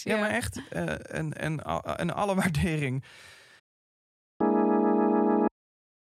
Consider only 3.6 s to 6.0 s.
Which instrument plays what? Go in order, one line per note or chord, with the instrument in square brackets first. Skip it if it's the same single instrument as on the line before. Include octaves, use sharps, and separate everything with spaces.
[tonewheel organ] G#3 A#3 D4 E4 G#4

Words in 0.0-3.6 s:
ja. maar echt. eh, en, en, en alle waardering.